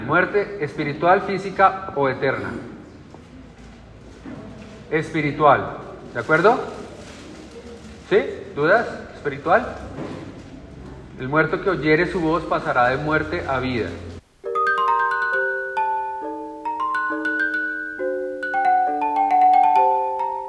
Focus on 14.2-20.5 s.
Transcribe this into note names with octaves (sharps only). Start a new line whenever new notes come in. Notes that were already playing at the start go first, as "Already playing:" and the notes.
G4 A#4 D5
D#6
G6
C6
A#5
G6
F#6
F#6
G4 C5 F#6
A5
D#4 A4 D5
A#5
C6
F#6
D#4 A4 D5
F#6
G6
F#6
D4 F#4 C5
F#6
G5
F#5
D4 A4 D5
A5
G5
F#5
F#5
G5
A5
G4 C5 A5
A#5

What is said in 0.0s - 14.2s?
Muerte espiritual, física o eterna. Espiritual. ¿De acuerdo? ¿Sí? ¿Dudas? ¿Espiritual? El muerto que oyere su voz pasará de muerte a vida.